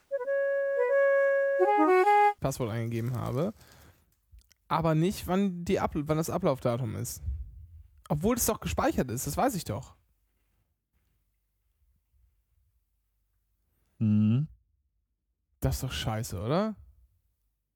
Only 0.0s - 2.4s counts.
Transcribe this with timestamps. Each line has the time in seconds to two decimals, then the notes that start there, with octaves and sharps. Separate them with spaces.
0.10 C#5
0.18 B4
0.26 C#5
0.77 B4
0.88 C#5
1.59 F#4
1.66 G#4
1.76 D#4
1.85 F#4
2.05 G#4